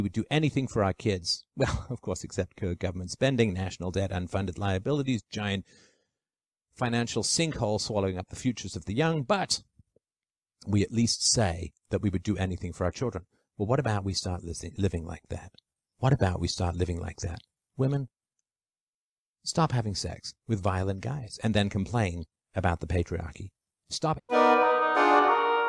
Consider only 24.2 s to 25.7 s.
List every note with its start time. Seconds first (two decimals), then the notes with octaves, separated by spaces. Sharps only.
24.30 B3 D#4 A#4 B4 D5
24.63 D#4
24.80 D#4
24.95 D4 F4 G#4 D5 F#5
25.13 F#4
25.28 A#4